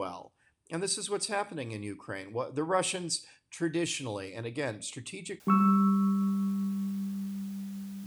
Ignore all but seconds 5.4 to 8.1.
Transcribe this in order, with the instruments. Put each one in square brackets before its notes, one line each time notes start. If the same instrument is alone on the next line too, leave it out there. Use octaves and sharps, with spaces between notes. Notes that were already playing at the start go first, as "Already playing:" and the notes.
[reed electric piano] G3 C#6 E6